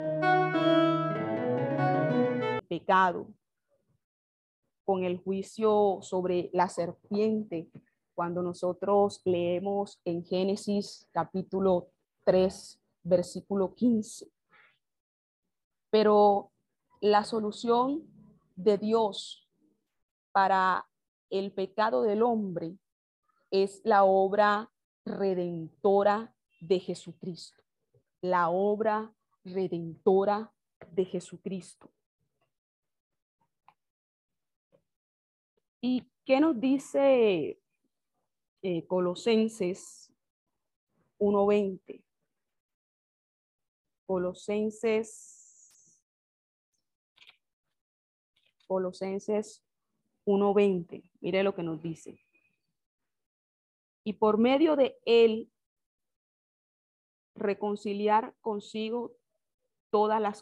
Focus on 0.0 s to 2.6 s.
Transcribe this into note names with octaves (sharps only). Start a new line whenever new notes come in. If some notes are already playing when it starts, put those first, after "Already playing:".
Already playing: D#3 D#4
F#4
D#3 D#4 E4
G#3
A2 A3
B2 B3
C#3 C#4
D#4
C#3 C#4 F#4
D#3 D#4
B2 B3 B4
B2 B3
A4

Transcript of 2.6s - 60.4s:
pecado con el juicio sobre la serpiente cuando nosotros leemos en Génesis capítulo 3, versículo 15. Pero la solución de Dios para el pecado del hombre es la obra redentora de Jesucristo. La obra redentora de Jesucristo. ¿Y qué nos dice eh, Colosenses 1.20? Colosenses, Colosenses 1.20. Mire lo que nos dice. Y por medio de él reconciliar consigo todas las